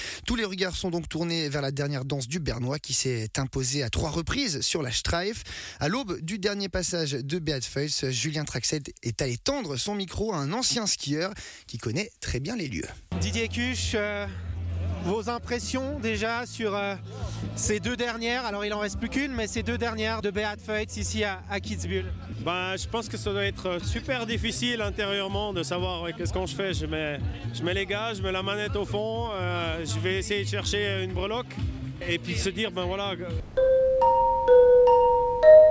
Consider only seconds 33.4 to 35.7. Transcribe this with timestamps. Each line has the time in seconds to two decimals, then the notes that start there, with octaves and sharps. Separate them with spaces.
33.57 C5
34.02 A#5
34.48 B4
34.87 A#5
35.43 D#5